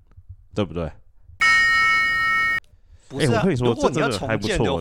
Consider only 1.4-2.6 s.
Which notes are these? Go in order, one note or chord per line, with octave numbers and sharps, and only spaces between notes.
E6 A#6 C#7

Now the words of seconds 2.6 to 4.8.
不是、啊欸，我跟你说，如果你要这还不错。